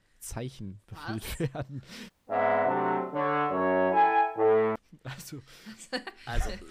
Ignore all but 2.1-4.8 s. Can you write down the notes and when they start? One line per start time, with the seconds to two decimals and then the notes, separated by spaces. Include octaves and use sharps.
2.30 G#2 B3 C4 D5 E5 F#5
2.66 C3 F#3 A3 C4 D4
3.14 D3 C#5
3.50 F#2 C#5
3.91 E4 A4 G5 G#5
4.36 A2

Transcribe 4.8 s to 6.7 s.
Also, Also